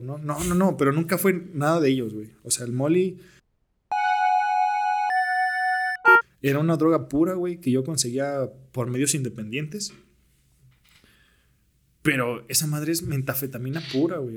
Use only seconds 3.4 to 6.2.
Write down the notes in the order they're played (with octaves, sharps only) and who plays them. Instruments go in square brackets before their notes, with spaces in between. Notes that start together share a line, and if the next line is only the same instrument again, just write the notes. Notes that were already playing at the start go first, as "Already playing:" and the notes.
[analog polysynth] F#5 [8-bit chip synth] G#5
[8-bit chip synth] A6
[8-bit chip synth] F#4 A5 [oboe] A#4